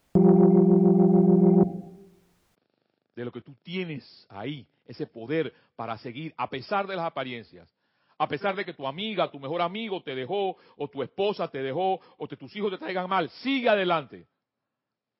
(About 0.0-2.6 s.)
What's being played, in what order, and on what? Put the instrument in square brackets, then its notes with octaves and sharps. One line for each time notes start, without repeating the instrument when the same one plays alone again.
[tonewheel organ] F3 G3